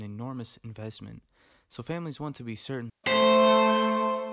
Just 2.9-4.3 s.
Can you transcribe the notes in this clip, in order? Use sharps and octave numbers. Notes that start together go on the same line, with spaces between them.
A3 C5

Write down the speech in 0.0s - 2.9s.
enormous investment, so families want to be certain